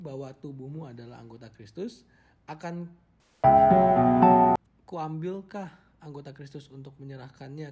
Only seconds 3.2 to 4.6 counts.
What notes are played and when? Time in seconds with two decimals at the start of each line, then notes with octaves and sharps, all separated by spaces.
3.44 C#2 E5 G5
3.70 F#3
3.96 B2
4.22 F#3 F#5 A5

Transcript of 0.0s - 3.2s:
bahwa tubuhmu adalah anggota Kristus? Akan